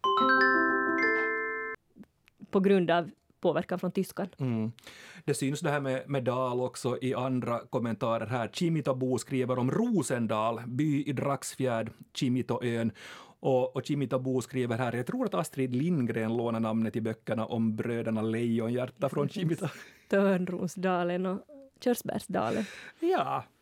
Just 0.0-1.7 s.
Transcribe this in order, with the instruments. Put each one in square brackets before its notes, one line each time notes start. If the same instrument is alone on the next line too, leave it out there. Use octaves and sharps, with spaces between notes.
[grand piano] G4 [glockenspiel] C6
[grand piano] C4 [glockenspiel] E6
[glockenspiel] G6
[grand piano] G4 [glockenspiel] A6
[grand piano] E4
G4
E4
[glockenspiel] C7
[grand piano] A4 [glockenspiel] A6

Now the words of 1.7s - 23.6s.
på grund av påverkan från tyskan. Mm. Det syns det här med, med Dal också i andra kommentarer här. Chimitabo skriver om Rosendal, by i Dragsfjärd, Chimitoön. Och, och Chimitabo skriver här, jag tror att Astrid Lindgren lånar namnet i böckerna om bröderna Lejonhjärta från Chimita. Törnrosdalen och Körsbärsdalen. Ja,